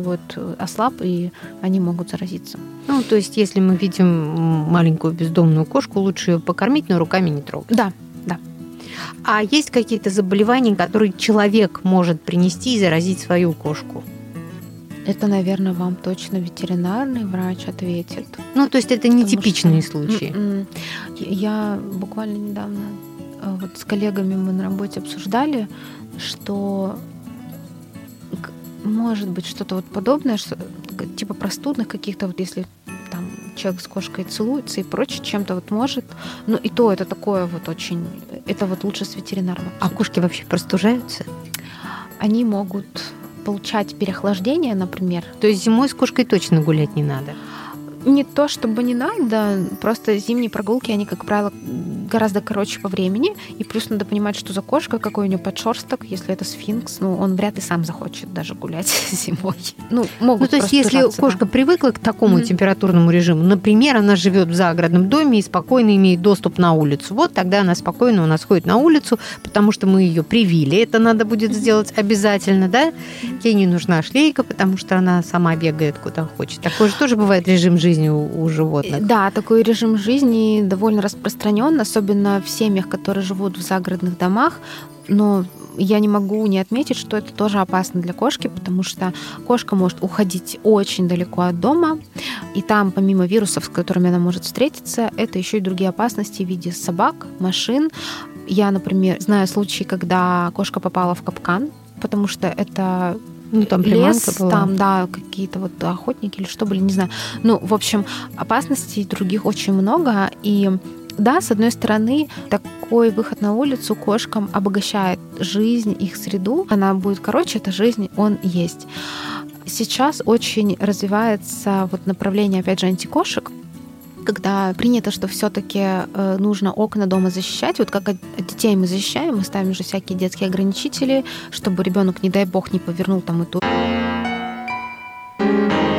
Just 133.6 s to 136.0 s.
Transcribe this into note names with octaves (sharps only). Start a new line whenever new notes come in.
F2 A#3
F#5
B5 D7
G3 G#3 C#4 G4
F2 D#3 D#4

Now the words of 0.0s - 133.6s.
вот э, ослаб, и они могут заразиться. Ну, то есть, если мы видим маленькую бездомную кошку, лучше ее покормить, но руками не трогать. Да, А есть какие-то заболевания, которые человек может принести и заразить свою кошку? это, наверное, вам точно ветеринарный врач ответит. Ну, то есть это не типичные что- случаи. М-м. Я буквально недавно э, вот с коллегами мы на работе обсуждали, что может быть что-то вот подобное, что, типа простудных каких-то, вот если человек с кошкой целуется и прочее, чем-то вот может. Но и то это такое вот очень... Это вот лучше с ветеринаром. А кошки вообще простужаются? Они могут получать переохлаждение, например, То есть зимой с кошкой точно гулять не надо. Не то чтобы не надо, просто зимние прогулки, они, как правило, гораздо короче по времени. И плюс надо понимать, что за кошка, какой у нее подшерсток, если это сфинкс, ну, он вряд ли сам захочет даже гулять зимой. Ну, могут Ну, то есть, если да. кошка привыкла к такому Мгм. температурному режиму, например, она живет в загородном доме и спокойно имеет доступ на улицу, вот тогда она спокойно у нас ходит на улицу, потому что мы ее привили. Это надо будет сделать обязательно, да? Ей не нужна шлейка, потому что она сама бегает куда хочет. Такой же тоже бывает режим жизни у, у животных. Да, такой режим жизни довольно распространен, особенно в семьях, которые живут в загородных домах. Но я не могу не отметить, что это тоже опасно для кошки, потому что кошка может уходить очень далеко от дома, и там, помимо вирусов, с которыми она может встретиться, это еще и другие опасности в виде собак, машин. Я, например, знаю случаи, когда кошка попала в капкан, потому что это Ну, там лес, была. там, да, какие-то вот охотники или что были, не знаю. Ну, в общем, опасностей других очень много, и да, с одной стороны, такой выход на улицу кошкам обогащает жизнь, их среду. Она будет короче, эта жизнь, он есть. Сейчас очень развивается вот направление, опять же, антикошек, когда принято, что все-таки э, нужно окна дома защищать, вот как от детей мы защищаем, мы ставим же всякие детские ограничители, чтобы ребенок, не дай бог, не повернул там эту